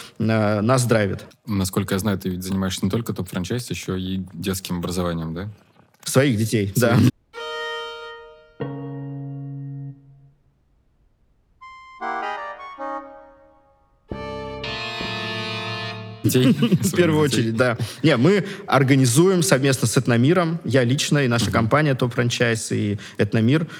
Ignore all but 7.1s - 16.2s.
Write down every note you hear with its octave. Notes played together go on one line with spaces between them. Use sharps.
A#4 D#5
C#3 A#4
C6
A#3 E4 G4 F#5 C6
G#4 D#5 G5 B5 D#6 F6
D5 A#5
C#6
C#4 D#4
C2 G2 A4 D5
A3 F4 A#4 D#6
A2 F#3 G#3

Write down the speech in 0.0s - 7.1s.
э, нас драйвит. Насколько я знаю, ты ведь занимаешься не только топ-франчайз, еще и детским образованием, да? Своих детей, Своих да.